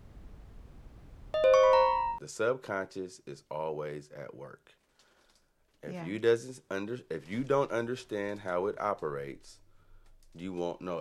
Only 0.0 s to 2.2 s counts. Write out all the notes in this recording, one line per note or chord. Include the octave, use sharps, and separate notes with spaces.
D#5
C5
C#6
B5
A#5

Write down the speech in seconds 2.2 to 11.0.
The subconscious is always at work. If Yeah. you doesn't under, if you don't understand how it operates, you won't know.